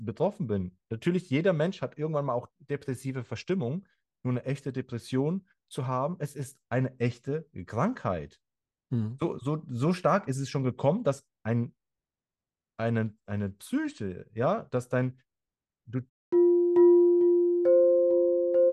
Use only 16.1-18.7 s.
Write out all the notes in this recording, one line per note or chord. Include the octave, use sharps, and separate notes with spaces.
F4
F4
F4
C5
F4
C5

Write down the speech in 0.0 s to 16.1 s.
betroffen bin. Natürlich, jeder Mensch hat irgendwann mal auch depressive Verstimmung. Nur eine echte Depression zu haben, es ist eine echte Krankheit. Mhm. So, so, so stark ist es schon gekommen, dass ein eine, eine Psyche, ja, dass dein, du,